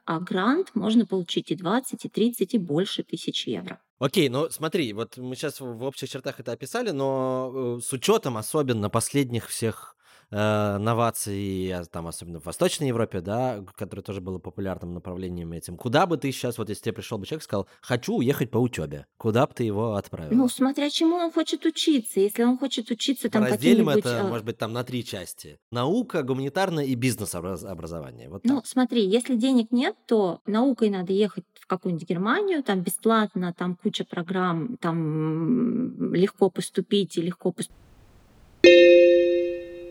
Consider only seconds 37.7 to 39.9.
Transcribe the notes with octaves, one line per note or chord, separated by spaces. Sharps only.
F4 C5